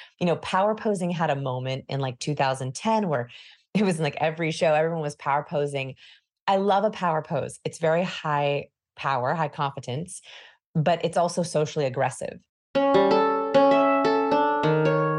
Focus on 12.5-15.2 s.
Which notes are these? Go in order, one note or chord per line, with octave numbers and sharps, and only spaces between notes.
C#4
G3
A4
C#4
E5
A4
D4
D#3
C#5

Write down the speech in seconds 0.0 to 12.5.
You know, power posing had a moment in like 2010 where it was in like every show, everyone was power posing. I love a power pose. It's very high power, high confidence, but it's also socially aggressive.